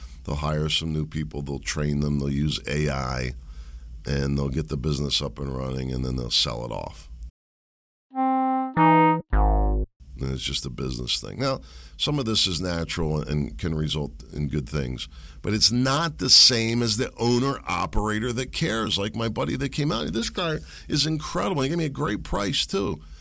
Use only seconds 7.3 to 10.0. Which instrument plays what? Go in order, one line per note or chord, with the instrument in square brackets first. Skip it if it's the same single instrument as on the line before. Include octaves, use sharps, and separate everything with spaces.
[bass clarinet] C4
[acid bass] E3 [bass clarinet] D#4
[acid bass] G#1 [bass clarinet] G#2